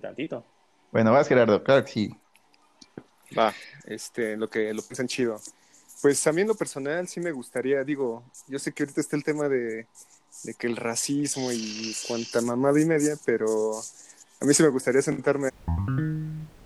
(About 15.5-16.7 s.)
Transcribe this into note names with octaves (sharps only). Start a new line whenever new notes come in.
E2
G2
C3
D#3